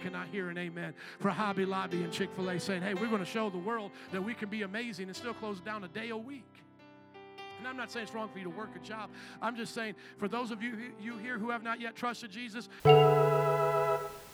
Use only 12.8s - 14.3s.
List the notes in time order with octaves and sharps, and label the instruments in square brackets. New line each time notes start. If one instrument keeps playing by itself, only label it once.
[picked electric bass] D3 [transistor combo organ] G#4 B4 E5 [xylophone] A4 F#5 F7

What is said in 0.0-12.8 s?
Can I hear an amen for Hobby Lobby and Chick fil A saying, hey, we're going to show the world that we can be amazing and still close down a day a week? And I'm not saying it's wrong for you to work a job. I'm just saying for those of you, you here who have not yet trusted Jesus,